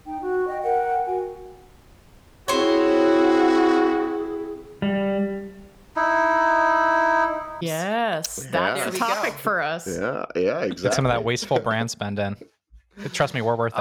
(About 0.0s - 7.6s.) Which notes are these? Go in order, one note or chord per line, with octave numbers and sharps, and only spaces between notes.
D#4 G5
F#4
D#5 G5
A#4 F#5 G5
F#4 G#5
C4 E4 F#4 G#4 C5 C#5
G3
D#4 E4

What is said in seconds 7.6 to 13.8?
Yes, Yeah. that's There a topic for us. Yeah, yeah, exactly. Get some of that wasteful brand spend in. Trust me, we're worth it.